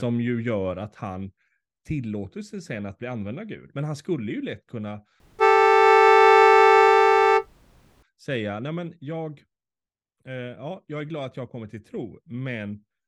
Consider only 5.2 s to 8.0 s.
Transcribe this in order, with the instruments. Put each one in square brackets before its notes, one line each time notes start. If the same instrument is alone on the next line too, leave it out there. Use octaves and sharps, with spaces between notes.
[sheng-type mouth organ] G4 A4